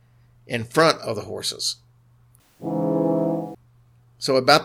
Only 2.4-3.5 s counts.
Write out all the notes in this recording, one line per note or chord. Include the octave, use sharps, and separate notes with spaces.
G#2 C#3 E3